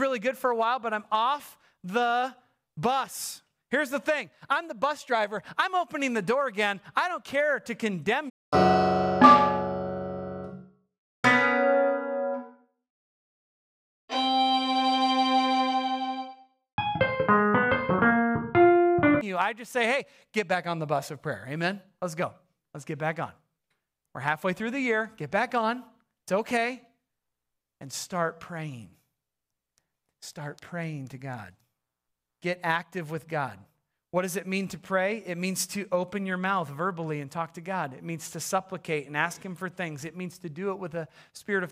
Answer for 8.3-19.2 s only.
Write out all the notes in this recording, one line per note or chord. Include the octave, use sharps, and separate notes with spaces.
C#2 F#2 F#3
B3 D6
B3 C#4 A#4 B4
C4 G5
G#5
C5
G#3
B3
C5
F#3
A#3
F4
D4